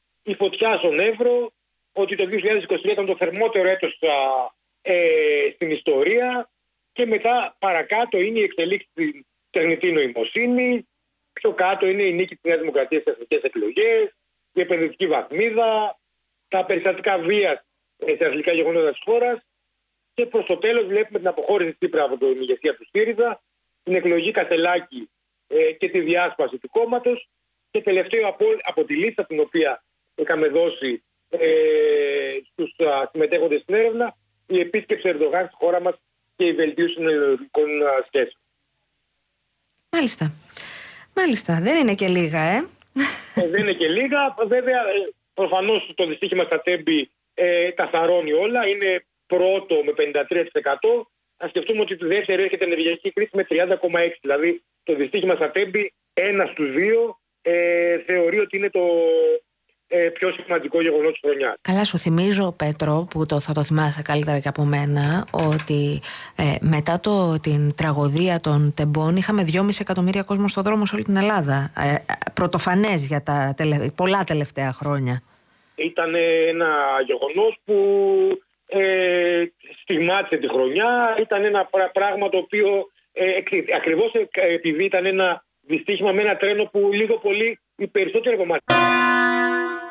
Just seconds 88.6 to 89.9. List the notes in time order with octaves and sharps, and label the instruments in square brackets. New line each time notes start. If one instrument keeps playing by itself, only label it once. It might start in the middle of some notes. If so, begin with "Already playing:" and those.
[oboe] B3 [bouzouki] F4